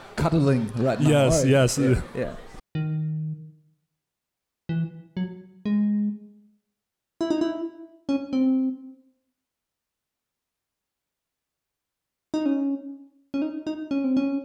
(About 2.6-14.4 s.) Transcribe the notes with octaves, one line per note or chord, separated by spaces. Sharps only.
D#3
E3
F#3
G#3
E4
D#4
E4
C#4
C4
D#4
C#4
C#4
D#4
D#4
C#4
C4
C#4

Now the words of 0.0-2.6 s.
cuddling right now. Yes, Alright. yes. Yeah. yeah.